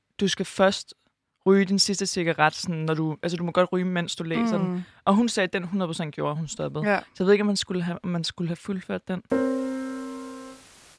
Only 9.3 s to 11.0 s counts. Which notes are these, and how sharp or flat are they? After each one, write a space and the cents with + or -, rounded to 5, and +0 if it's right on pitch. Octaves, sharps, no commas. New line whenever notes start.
C4 +10 A#4 +0 C#5 +15